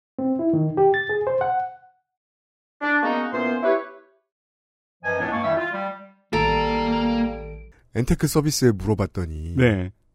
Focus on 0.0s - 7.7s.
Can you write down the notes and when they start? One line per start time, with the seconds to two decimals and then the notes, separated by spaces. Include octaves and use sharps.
0.19 C4
0.39 E4
0.53 D#3
0.77 G4
0.94 A6
1.09 G#4
1.27 C5
1.41 F#5
2.81 D4
3.02 G#3 A#3 B3 C#4 D#4 F#4
3.33 A#2 E3 B3 C#4 C5
3.63 E4 G4 B4 C#5
5.04 F#2 E3 F3 D#5 G#5
5.19 C#2 A2 B3 C#4 D4
5.31 G2 G#3 A#3 G#5 C#6
5.44 F2 D#3 G3 E4 E5
5.57 F4
5.72 G3
6.33 A1 D#3 G3 A#3 A4 A#5 D7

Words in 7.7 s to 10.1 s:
엔테크 서비스에 물어봤더니 네.